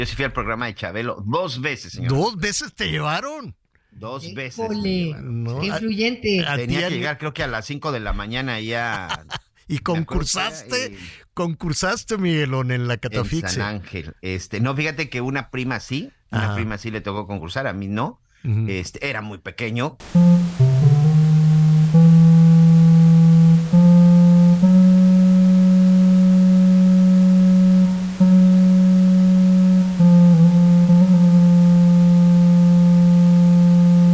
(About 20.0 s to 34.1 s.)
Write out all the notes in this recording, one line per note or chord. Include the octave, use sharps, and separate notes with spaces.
F3
C3
D3
D#3
E3
F3
F#3
F#3
F3
E3
F3
F3
F#3
F3